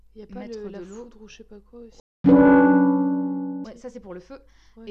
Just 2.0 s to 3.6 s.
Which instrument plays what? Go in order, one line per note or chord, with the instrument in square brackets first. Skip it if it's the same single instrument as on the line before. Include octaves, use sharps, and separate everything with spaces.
[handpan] F#3 C#4 D4 B4